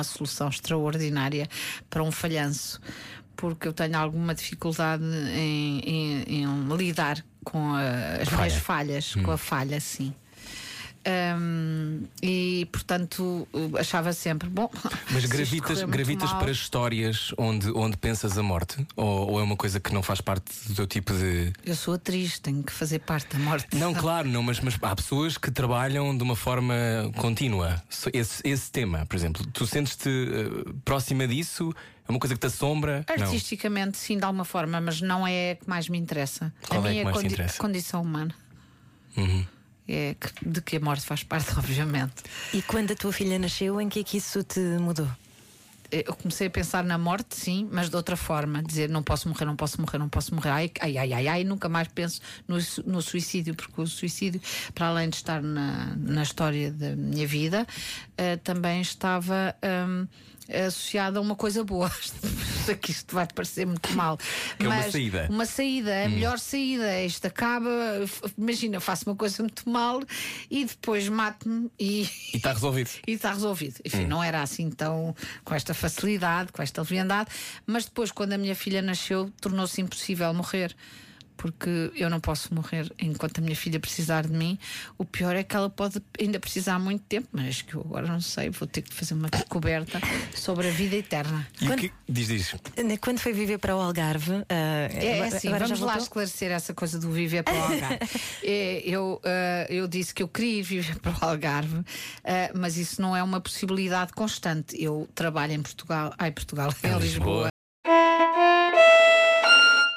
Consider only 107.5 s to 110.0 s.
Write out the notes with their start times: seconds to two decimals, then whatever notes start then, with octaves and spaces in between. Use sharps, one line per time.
107.86 E4
108.35 F4
108.75 E5
109.46 F6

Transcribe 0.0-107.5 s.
solução extraordinária para um falhanço, porque eu tenho alguma dificuldade em, em- em lidar com a- as Falha. minhas falhas, com a falha, sim. Hum, e portanto achava sempre bom. Mas se gravitas, gravitas mal- para histórias onde, onde pensas a morte? Ou, ou é uma coisa que não faz parte do teu tipo de. Eu sou atriz, tenho que fazer parte da morte. Não, claro, não, mas, mas há pessoas que trabalham de uma forma contínua. Esse, esse tema, por exemplo, tu sentes-te eh, próxima disso? É uma coisa que te assombra? Não. Artisticamente, sim, de alguma forma, mas não é a que mais me interessa. Qual a é a minha te condi- interessa? condição humana. Uhum. É que- de que a morte faz parte, obviamente. E quando a tua filha nasceu, em que é que isso te mudou? Eu comecei a pensar na morte, sim, mas de outra forma. Dizer não posso morrer, não posso morrer, não posso morrer. Ai, ai, ai, ai, ai. Nunca mais penso no, no suicídio, porque o suicídio, para além de estar na, na história da minha vida, eh, também estava. associado a uma coisa boa. Sei que isto vai parecer muito mal. Que é uma mas saída. Uma saída, a melhor saída. Isto acaba, imagina, faço uma coisa muito mal e depois mato-me e. E está resolvido. E está resolvido. Enfim, não era assim tão com esta facilidade, com esta leviandade, mas depois, quando a minha filha nasceu, tornou-se impossível morrer. Porque eu não posso morrer enquanto a minha filha precisar de mim. O pior é que ela pode ainda precisar muito tempo, mas que eu agora não sei, vou ter que fazer uma descoberta sobre a vida eterna. E Quando- o que diz, diz? Quando foi viver para o Algarve. ah, É, agora- assim, vamos lá esclarecer essa coisa do viver para o Algarve. É, eu, ah, eu disse que eu queria ir viver para o Algarve, ah, mas isso não é uma possibilidade constante. Eu trabalho em Portugal, ai, Portugal, em, Em Lisboa.